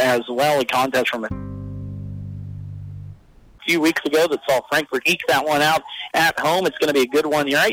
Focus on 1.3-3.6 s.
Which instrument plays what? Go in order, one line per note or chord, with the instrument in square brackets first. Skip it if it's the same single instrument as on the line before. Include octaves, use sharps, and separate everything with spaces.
[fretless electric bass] G1 G3 C4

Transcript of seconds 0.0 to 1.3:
as well. A contest from a